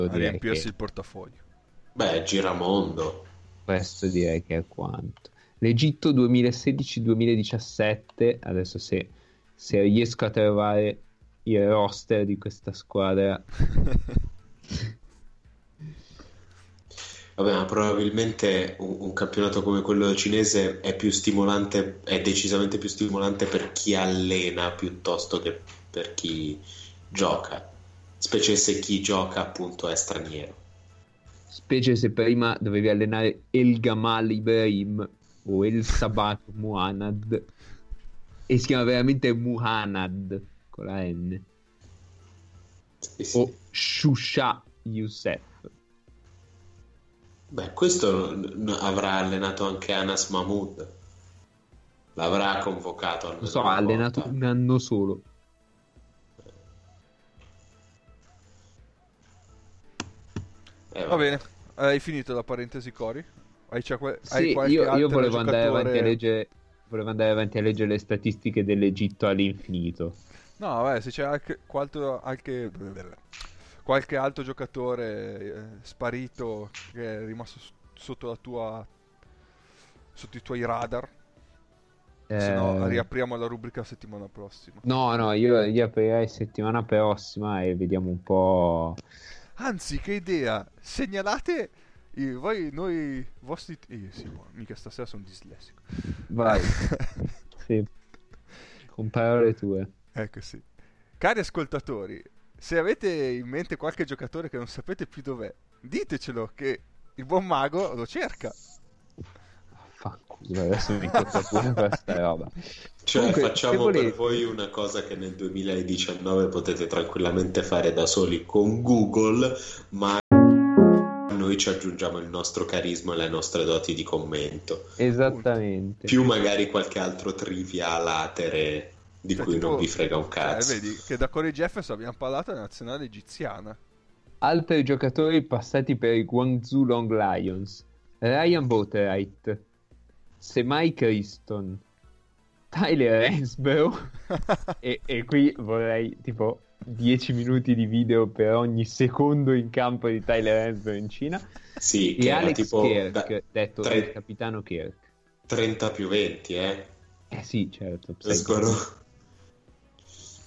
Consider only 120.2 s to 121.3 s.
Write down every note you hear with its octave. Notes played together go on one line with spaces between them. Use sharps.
A#2 C#4
F3 G#3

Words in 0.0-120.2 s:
a direi riempirsi che- il portafoglio. beh, giramondo. Questo direi che è quanto. L'Egitto 2016-2017, adesso se, se riesco a trovare il roster di questa squadra, Vabbè, ma probabilmente un, un campionato come quello cinese è più stimolante, è decisamente più stimolante per chi allena piuttosto che per chi gioca, specie se chi gioca appunto è straniero. specie se prima dovevi allenare El Gamal Ibrahim o El Sabat Muhanad, e si chiama veramente Muhanad con la N, Sì, sì. o Shusha Youssef. Beh, questo avrà allenato anche Anas Mahmoud. L'avrà convocato Non so, ha allenato un anno solo. Eh, Va bene, hai finito la parentesi Cori? Hai, c'è que- hai Sì, qualche io, io volevo andare giocatore- avanti a leggere. Volevo andare avanti a leggere le statistiche dell'Egitto all'infinito. No, vabbè, se c'è anche qualche, anche- qualche altro giocatore eh, sparito che è rimasto s- sotto la tua sotto i tuoi radar, se no Eh, riapriamo la rubrica settimana prossima. no, no, io, io aprirei settimana prossima e vediamo un po'. Anzi, che idea! Segnalate i, voi, noi, vostri... Eh, sì, boh, mica stasera sono dislessico. Vai, sì, con parole tue. ecco sì. Cari ascoltatori, se avete in mente qualche giocatore che non sapete più dov'è, ditecelo che il buon mago lo cerca. Fanculo, adesso mi tocca pure questa roba. Cioè, Comunque, facciamo volete- per voi una cosa che nel 2019 potete tranquillamente fare da soli con Google, ma